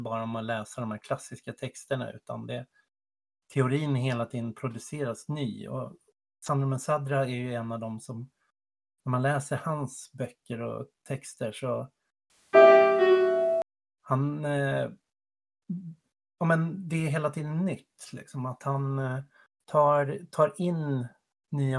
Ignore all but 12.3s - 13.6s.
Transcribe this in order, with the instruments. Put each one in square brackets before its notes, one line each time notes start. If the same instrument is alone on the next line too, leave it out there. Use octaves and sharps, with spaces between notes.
[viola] G4 [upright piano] E5
[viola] F#4